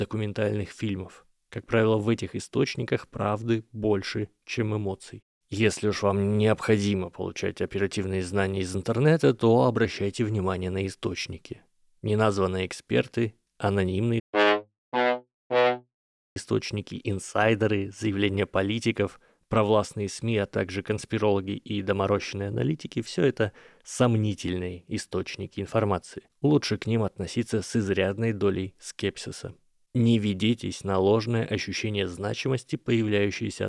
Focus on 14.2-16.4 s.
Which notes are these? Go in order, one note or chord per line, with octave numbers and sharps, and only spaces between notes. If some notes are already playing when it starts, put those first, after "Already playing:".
G#2
B2
B2